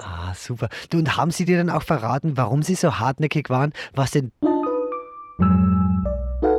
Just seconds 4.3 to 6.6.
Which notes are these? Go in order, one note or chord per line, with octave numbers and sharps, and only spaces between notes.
D4 D#4 F4 D#5 A5
B4 D#6
D6
F2 G#2 F#3 G#3 G#5 E6
B1 D5
D#4 F#4 A4 B4 F5 F#5